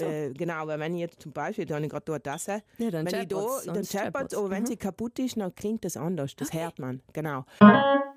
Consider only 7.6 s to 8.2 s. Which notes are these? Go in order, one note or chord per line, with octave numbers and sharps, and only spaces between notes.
G#3
A#3
C#4